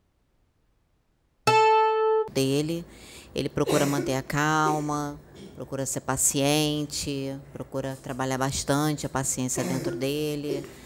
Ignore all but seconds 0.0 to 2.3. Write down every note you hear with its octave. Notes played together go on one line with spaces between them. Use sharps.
A4